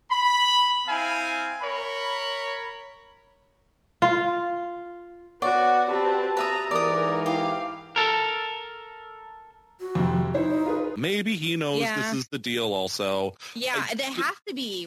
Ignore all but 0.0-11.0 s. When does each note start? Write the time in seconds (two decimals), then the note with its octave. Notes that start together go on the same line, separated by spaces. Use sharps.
0.11 B5
0.87 C4 E4 F5 G#5
1.61 A#4 C#5 B5
4.02 F4
5.42 B3 F#4 C#5 D5 F#5 C#6
5.90 C4 F#4 G4 B4 A5
6.37 B4 E5 A#5 D#6
6.71 G#2 E3 A#4 D5 D#6
7.26 E4 G4 F5
7.96 A4 A#4
9.80 F#4
9.95 F2 C3
10.34 D#4 E4 C5 C#5
10.66 F4 G#4 B4